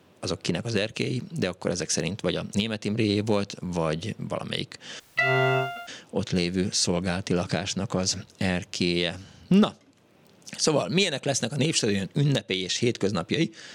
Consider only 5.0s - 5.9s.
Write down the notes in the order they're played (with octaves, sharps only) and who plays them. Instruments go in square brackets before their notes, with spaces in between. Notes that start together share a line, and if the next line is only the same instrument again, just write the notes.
[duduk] C3 [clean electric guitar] E5 [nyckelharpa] F5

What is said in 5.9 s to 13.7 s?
ott lévő szolgálati lakásnak az erkéje. Na, Szóval milyenek lesznek a Népstadion ünnepély és hétköznapjai?